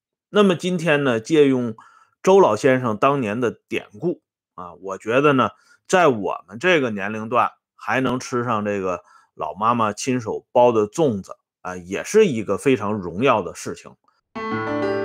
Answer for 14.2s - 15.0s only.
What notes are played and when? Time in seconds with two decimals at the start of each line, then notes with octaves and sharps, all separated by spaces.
14.35 A3
14.51 A2
14.67 D4
14.82 G4